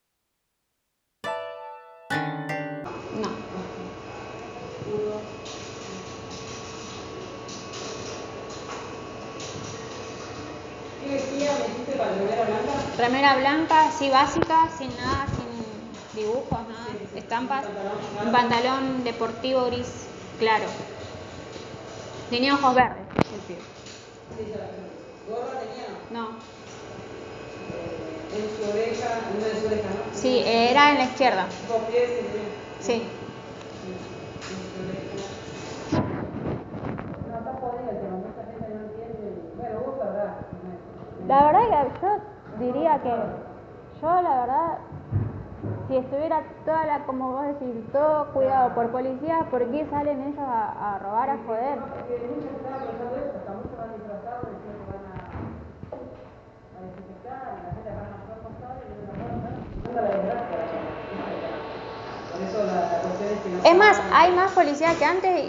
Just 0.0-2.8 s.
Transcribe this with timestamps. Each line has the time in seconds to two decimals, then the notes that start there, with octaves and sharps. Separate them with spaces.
1.24 B4 D5 E5 A5
2.10 D3 D#3 C#4 F#6 A6
2.49 D4 G4 C7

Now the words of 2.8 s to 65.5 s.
No. ¿Qué vestía, me dijiste, para remera blanca? Remera blanca, sí, básica, sin nada, sin dibujos, nada, estampas. Un pantalón deportivo gris claro. Tenía ojos verdes, Sí. ¿Gorra tenía? No. En su oreja, en una de su oreja, ¿no? Sí, era en la izquierda. Dos pies, sí. No, no. La verdad que yo diría que yo la verdad si estuviera toda la, como vos decís, todo cuidado por policías, ¿por qué salen ellos a, a robar, a joder? Porque muchos están pensando eso, hasta muchos van disfrazados diciendo que van a, a desinfectar, la gente va a más cosas y no la la desgracia. Por eso la, la cuestión es que no Es más, hay más policías que antes